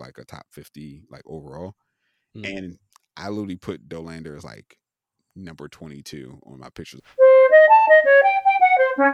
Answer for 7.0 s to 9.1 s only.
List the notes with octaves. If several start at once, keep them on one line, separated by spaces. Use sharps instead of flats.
C5
D#5
A5
D#5
C#5
G5
G5
F#5
C5
C#4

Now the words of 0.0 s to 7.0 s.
like a top 50 like overall. Mm. And I literally put Dollander as like number 22 on my pitchers.